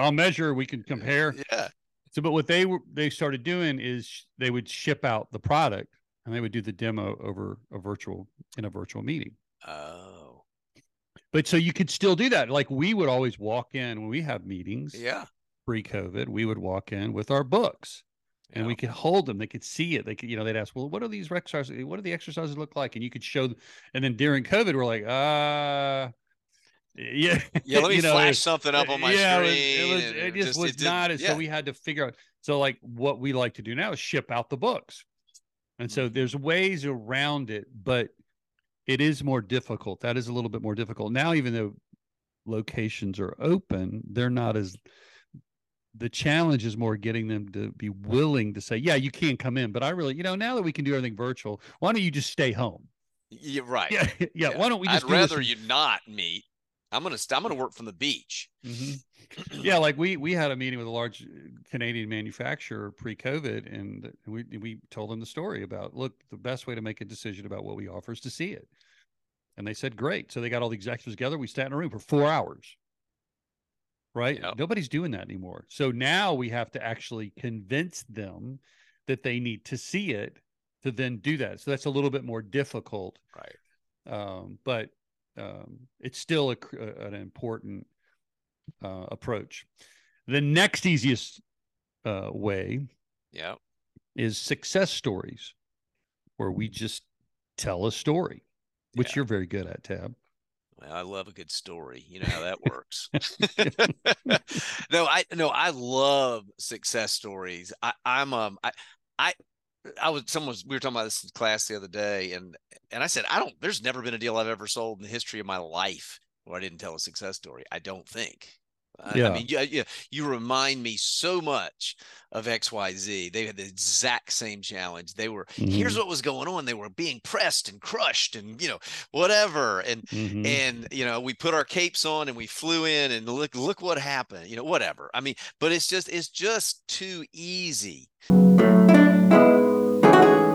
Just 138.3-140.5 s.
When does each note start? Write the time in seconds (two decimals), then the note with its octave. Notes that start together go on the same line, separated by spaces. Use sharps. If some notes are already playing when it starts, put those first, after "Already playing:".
Already playing: F#2 C#3 F#3 B3
138.58 A2 F#3 A3
138.89 E4
138.94 D4
139.31 G#2 G#3 B3 E4
140.03 G#2 E3 A3 C#4 G#4
140.13 F#4
140.22 G#4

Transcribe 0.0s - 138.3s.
I'll measure. We can compare. Yeah. So, but what they were they started doing is they would ship out the product and they would do the demo over a virtual in a virtual meeting. Oh. But so you could still do that. Like we would always walk in when we have meetings. Yeah. Pre-COVID, we would walk in with our books and yeah. we could hold them. They could see it. They could, you know, they'd ask, well, what are these exercises? What do the exercises look like? And you could show them. And then during COVID, we're like, uh, yeah, yeah. Let me you know, flash something up on my yeah, screen. It, was, it, was, it just, just, was it not. Yeah. So we had to figure out. So like what we like to do now is ship out the books. And so mm-hmm. there's ways around it, but it is more difficult. That is a little bit more difficult now, even though locations are open, they're not as the challenge is more getting them to be willing to say, yeah, you can't come in, but I really, you know, now that we can do everything virtual, why don't you just stay home? Yeah, right. Yeah, yeah. yeah. Why don't we just? I'd rather you not meet. I'm gonna I'm gonna work from the beach. Mm-hmm. yeah, like we we had a meeting with a large Canadian manufacturer pre-COVID, and we we told them the story about look, the best way to make a decision about what we offer is to see it. And they said, great. So they got all the executives together. We sat in a room for four hours right? Yep. Nobody's doing that anymore. So now we have to actually convince them that they need to see it to then do that. So that's a little bit more difficult. Right. Um, but um, it's still a, a, an important uh, approach. The next easiest uh, way yeah. is success stories, where we just tell a story, which yeah. you're very good at, Tab. I love a good story. You know how that works. no, I no, I love success stories. I, I'm um I I I was someone was, we were talking about this in class the other day, and and I said I don't. There's never been a deal I've ever sold in the history of my life where I didn't tell a success story. I don't think. Yeah. I mean, you, you remind me so much of XYZ. They had the exact same challenge. They were, mm-hmm. here's what was going on. They were being pressed and crushed and, you know, whatever. And, mm-hmm. and, you know, we put our capes on and we flew in and look, look what happened, you know, whatever. I mean, but it's just, it's just too easy